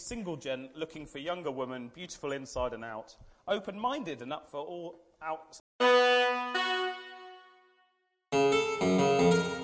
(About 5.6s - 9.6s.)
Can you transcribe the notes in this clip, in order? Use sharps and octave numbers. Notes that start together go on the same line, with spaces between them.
B3
F#4
C#3
A4
F#2
C#3
F2
A#4